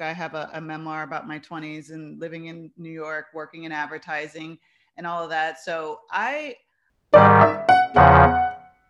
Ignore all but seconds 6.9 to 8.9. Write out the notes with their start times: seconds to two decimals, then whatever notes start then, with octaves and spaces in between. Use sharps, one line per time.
7.14 G#2 D#3 G3 D5
7.41 E5
7.69 F#5
7.96 E2 C#3 F3 F#5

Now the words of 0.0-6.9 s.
I have a, a memoir about my 20s and living in New York, working in advertising and all of that. So I